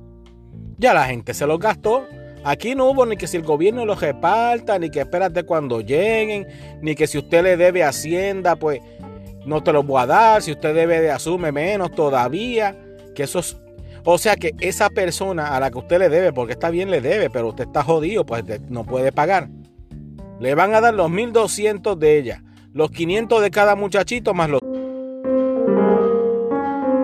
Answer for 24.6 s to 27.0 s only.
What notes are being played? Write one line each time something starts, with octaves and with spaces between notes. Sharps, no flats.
C4
C4
A#3
G3
G#3
A#3
C#4
C4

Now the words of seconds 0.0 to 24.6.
Ya la gente se los gastó. Aquí no hubo ni que si el gobierno los reparta, ni que espérate cuando lleguen, ni que si usted le debe Hacienda, pues no te lo voy a dar. Si usted debe de asume menos todavía. Que eso O sea que esa persona a la que usted le debe, porque está bien le debe, pero usted está jodido, pues no puede pagar. Le van a dar los 1200 de ella, los 500 de cada muchachito más lo